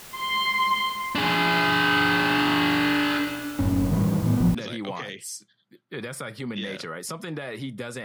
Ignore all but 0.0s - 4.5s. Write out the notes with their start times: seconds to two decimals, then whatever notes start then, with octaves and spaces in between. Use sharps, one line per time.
0.15 C6
1.15 D4 G#4
3.59 F#1 F#2 A2 C#4
3.90 A2 D#3 E3 G3
4.22 A2 B3
4.40 A1 B2 F3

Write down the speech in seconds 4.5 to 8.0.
that he like, wants. Okay. That's like human yeah. nature, right? Something that he doesn't